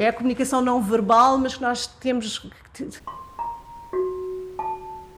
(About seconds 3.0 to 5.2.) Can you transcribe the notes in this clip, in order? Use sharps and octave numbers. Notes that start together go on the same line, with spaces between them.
C6
A#5
F#4
A5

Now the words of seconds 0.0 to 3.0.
É a comunicação não verbal, mas que nós temos.